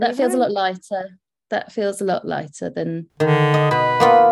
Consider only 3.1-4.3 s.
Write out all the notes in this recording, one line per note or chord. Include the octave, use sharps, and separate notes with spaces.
D3 D#3
D#5
B2 B4
A#3 B3 F4